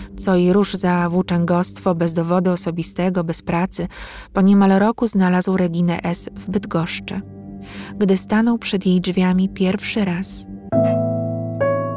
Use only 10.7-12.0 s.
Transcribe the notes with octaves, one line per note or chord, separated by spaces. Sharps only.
A2 E3 B3 E5
C#5